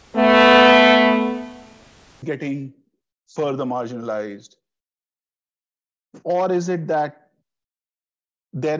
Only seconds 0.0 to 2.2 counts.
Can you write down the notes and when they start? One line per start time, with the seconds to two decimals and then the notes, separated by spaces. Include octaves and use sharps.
0.17 A3 B3